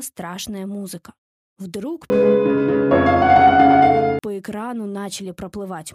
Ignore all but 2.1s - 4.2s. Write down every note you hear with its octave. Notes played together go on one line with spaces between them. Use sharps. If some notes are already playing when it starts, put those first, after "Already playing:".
Already playing: C#3 G#3 B4
G#3
C#3
C#3
F2 C#5
F5
F2
F#5
F5
C#3 F#5
F#5
C#3 F5
F#5
A3 F5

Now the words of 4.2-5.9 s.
по экрану начали проплывать